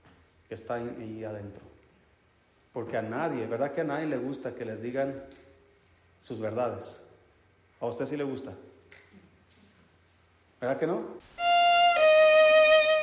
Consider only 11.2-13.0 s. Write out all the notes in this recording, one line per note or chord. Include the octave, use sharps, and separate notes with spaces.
F5
D#5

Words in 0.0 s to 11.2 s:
que está ahí adentro. Porque a nadie, ¿verdad que a nadie le gusta que les digan sus verdades? ¿A usted sí le gusta? ¿Verdad que no?